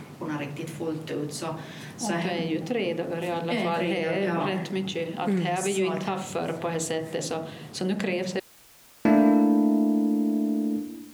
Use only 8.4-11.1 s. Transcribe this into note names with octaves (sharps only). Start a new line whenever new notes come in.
A3 A#3 D4 E4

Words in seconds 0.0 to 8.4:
kunnat riktigt fullt ut. Så, så Och det är ju tre dagar i alla Det är fall. Det är ja. rätt mycket. Att Mm. här har vi ju inte haft förr på det sättet så, så nu krävs det